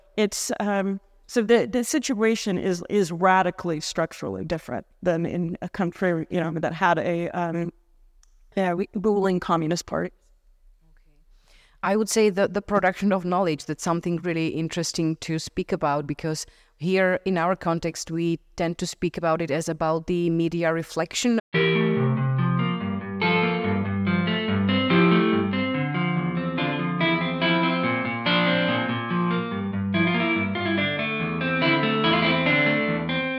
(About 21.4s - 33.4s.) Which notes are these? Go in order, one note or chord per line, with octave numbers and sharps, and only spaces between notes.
E3 G4 A#4
A3
C3
C3
F3
A#3
G2
G2
F3 F4 A4
A#3
G2
G2
F3
A3
G2
C4
F3 E4 G4
A3
G2
C4
D3
F3
E2
C4
D3 D4 F4
F3
E2 E4
C4
F3 E4
C4
A#2
A#2
F3 D4
C4
A#2
A#2
F3
A#3
G2
G2
F3 E4
F4
A#3
E4
G2
G2 F4
E4
D3 D4
A3
E2
C4
D3 E4
A3
E2 E4
F4
C4 E4
D3 D4
A3
E2
C4